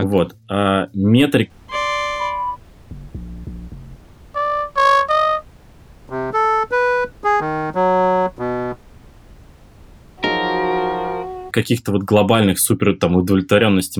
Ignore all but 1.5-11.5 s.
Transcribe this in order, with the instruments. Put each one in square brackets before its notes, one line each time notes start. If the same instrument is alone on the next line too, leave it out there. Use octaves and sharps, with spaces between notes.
[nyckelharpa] D5 C6
[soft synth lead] B5
[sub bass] F#1
A#1
A#1
F1
[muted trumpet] D5
C#5
D#5
[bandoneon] C3
A4
B4
G#4
D#3
F#3
B2
[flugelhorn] F3 [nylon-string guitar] F#3 D#4 G#4 [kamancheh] F#4 [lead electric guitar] A#4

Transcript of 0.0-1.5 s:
Вот. А метрик